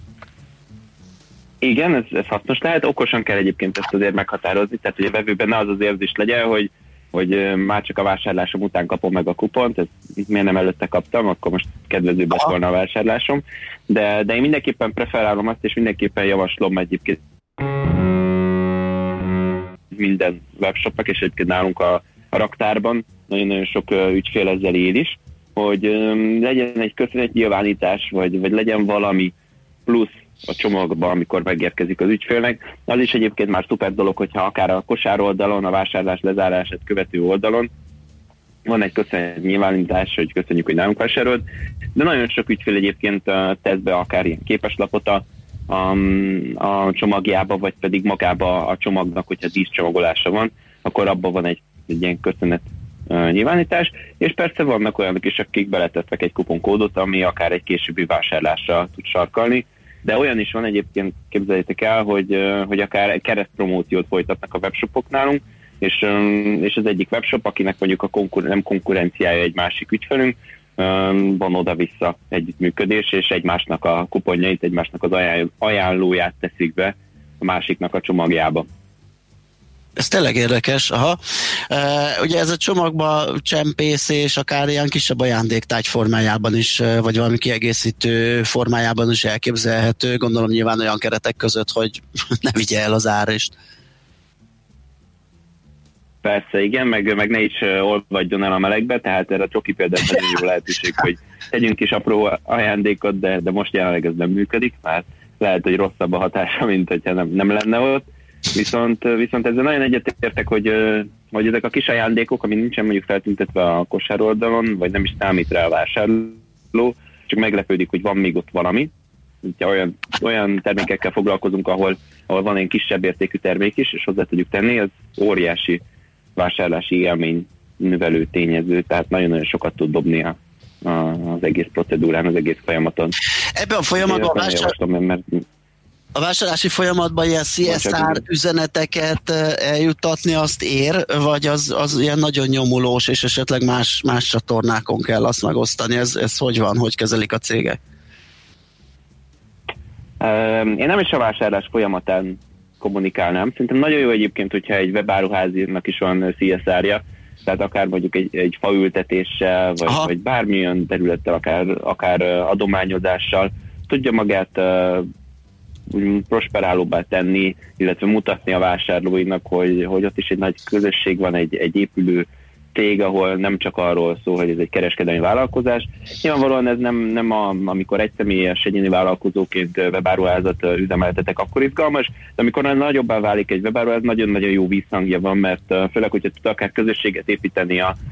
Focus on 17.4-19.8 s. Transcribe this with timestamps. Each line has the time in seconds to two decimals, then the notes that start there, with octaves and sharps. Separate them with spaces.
17.61 C#3
17.84 E2
17.93 F#2
19.20 F#2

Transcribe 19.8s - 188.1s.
minden webshopnak, és egyébként nálunk a, a raktárban nagyon-nagyon sok ügyfél ezzel él is, hogy legyen egy köszönetnyilvánítás, vagy, vagy legyen valami plusz a csomagba, amikor megérkezik az ügyfélnek. Az is egyébként már szuper dolog, hogyha akár a kosár oldalon, a vásárlás lezárását követő oldalon van egy köszönet nyilvánítás, hogy köszönjük, hogy nálunk vásárolt, de nagyon sok ügyfél egyébként tesz be akár ilyen képeslapot a, a, a csomagjába, vagy pedig magába a csomagnak, hogyha csomagolása van, akkor abban van egy, egy ilyen köszönet nyilvánítás, és persze vannak olyanok is, akik beletettek egy kuponkódot, ami akár egy későbbi vásárlásra tud sarkalni, de olyan is van egyébként, képzeljétek el, hogy, hogy akár keresztpromóciót folytatnak a webshopok nálunk, és, és az egyik webshop, akinek mondjuk a konkur- nem konkurenciája egy másik ügyfelünk, van oda-vissza együttműködés, és egymásnak a kuponjait, egymásnak az ajánlóját teszik be a másiknak a csomagjába. Ez tényleg érdekes, aha. Uh, ugye ez a csomagba csempészés, akár ilyen kisebb ajándéktágy formájában is, vagy valami kiegészítő formájában is elképzelhető. Gondolom nyilván olyan keretek között, hogy ne vigye el az árist. Persze, igen, meg, meg ne is olvadjon el a melegbe, tehát erre a csoki például nagyon jó lehetőség, hogy tegyünk is apró ajándékot, de, de most jelenleg ez nem működik, mert lehet, hogy rosszabb a hatása, mint hogyha nem, nem lenne ott Viszont, viszont ezzel nagyon egyetértek, hogy, hogy ezek a kis ajándékok, ami nincsen mondjuk feltüntetve a kosár oldalon, vagy nem is számít rá a vásárló, csak meglepődik, hogy van még ott valami. Ha olyan, olyan termékekkel foglalkozunk, ahol, ahol van egy kisebb értékű termék is, és hozzá tudjuk tenni, az óriási vásárlási élmény növelő tényező, tehát nagyon-nagyon sokat tud dobni a, a, az egész procedúrán, az egész folyamaton. Ebben a folyamatban vásár... javaslom, mert a vásárlási folyamatban ilyen CSR üzeneteket eljuttatni azt ér, vagy az, az ilyen nagyon nyomulós, és esetleg más, más csatornákon kell azt megosztani? Ez, ez hogy van, hogy kezelik a cégek? Én nem is a vásárlás folyamatán kommunikálnám. Szerintem nagyon jó egyébként, hogyha egy webáruháznak is van CSR-ja, tehát akár mondjuk egy, egy faültetéssel, vagy, vagy bármilyen területtel, akár, akár adományozással tudja magát prosperálóbbá tenni, illetve mutatni a vásárlóinak, hogy, hogy ott is egy nagy közösség van, egy, egy épülő cég, ahol nem csak arról szól, hogy ez egy kereskedelmi vállalkozás. Nyilvánvalóan ez nem, nem a, amikor egy személyes egyéni vállalkozóként webáruházat üzemeltetek, akkor izgalmas, de amikor nagyobbá válik egy webáruház, nagyon-nagyon jó vízhangja van, mert főleg, hogyha tud akár közösséget építeni a,